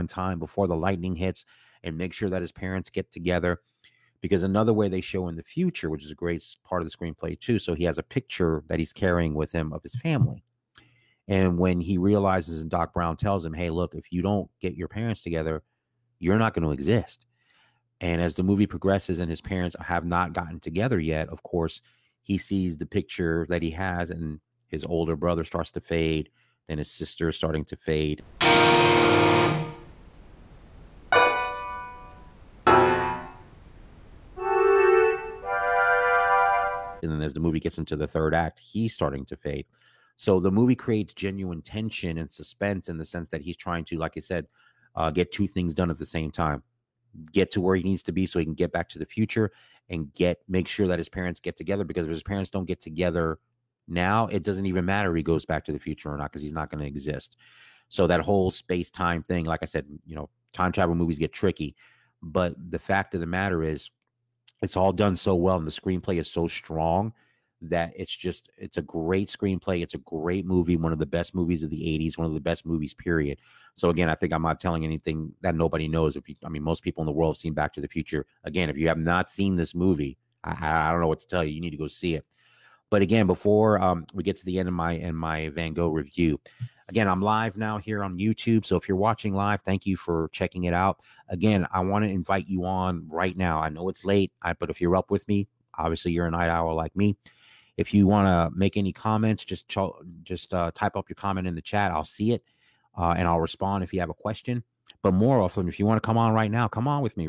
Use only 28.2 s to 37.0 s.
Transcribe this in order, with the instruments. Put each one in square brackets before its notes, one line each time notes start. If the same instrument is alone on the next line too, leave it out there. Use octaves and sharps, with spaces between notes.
[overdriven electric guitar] D#3 F3
[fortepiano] B4 D5 F#5
F2 B2 F3 F#4 E6
[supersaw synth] F#4 G4 A4 E6
B4 D5 F5 G5